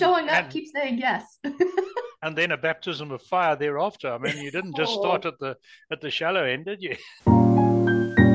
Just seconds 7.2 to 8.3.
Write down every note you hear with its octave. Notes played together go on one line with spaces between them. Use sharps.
A#2 G3 C#4 F4 A#5
G#5
G6
A#2 G3 C#4 A#6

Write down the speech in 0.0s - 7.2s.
showing up. And, keep saying yes. and then a baptism of fire thereafter. I mean, you didn't just oh. start at the at the shallow end, did you?